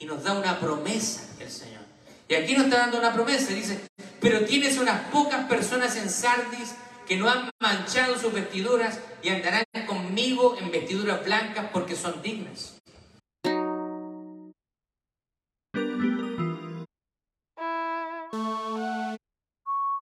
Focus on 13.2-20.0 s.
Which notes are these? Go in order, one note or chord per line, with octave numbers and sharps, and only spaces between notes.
F#3 D#4
G3 B3 D4 A#4 D6
A3 B3 G4
A#4 D#6
E3 F4
E4
A3 C#6
F#5
C#6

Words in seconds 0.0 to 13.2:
nos da una promesa el Señor. Y aquí nos está dando una promesa, dice, pero tienes unas pocas personas en Sardis que no han manchado sus vestiduras y andarán conmigo en vestiduras blancas porque son dignas.